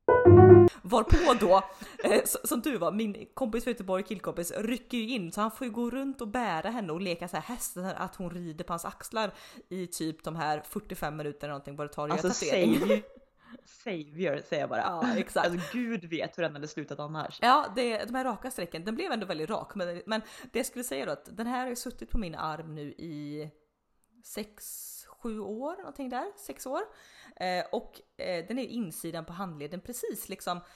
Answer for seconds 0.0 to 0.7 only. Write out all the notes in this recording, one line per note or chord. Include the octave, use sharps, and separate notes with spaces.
B4
G#1 G#2 F3 F4
F#4
F4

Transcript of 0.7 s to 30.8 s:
Varpå då, eh, som du var, min kompis från Göteborg, killkompis, rycker ju in så han får ju gå runt och bära henne och leka så här hästen, att hon rider på hans axlar i typ de här 45 minuter någonting vad det tar att alltså, göra. Savior säger jag bara. Ja, exakt. Alltså gud vet hur den hade slutat annars. Ja, det, de här raka strecken, den blev ändå väldigt rak. Men, men det jag skulle säga då att den här har ju suttit på min arm nu i sex, sju år, någonting där, sex år. Eh, och eh, den är insidan på handleden precis liksom.